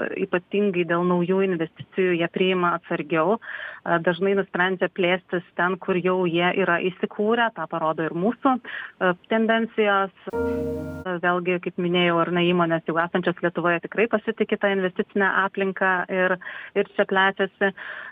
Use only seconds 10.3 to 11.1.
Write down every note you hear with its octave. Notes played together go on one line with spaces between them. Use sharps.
F2 A#3 A#4
D#3
D#3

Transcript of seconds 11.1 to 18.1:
Vėlgi kaip minėjau ar ne įmonės jau esančios lietuvoje tikrai pasitiki ta investicine aplinka ir ir čia plečiasi.